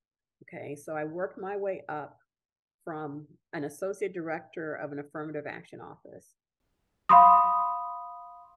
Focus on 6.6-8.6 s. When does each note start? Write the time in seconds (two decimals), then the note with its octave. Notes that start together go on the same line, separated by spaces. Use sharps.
7.09 F5 B5 C6 D#6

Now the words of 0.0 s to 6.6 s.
Okay. So I worked my way up from an associate director of an affirmative action office